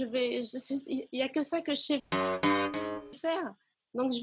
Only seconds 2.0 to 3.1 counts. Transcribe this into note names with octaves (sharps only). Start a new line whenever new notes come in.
F#2
G2
G#2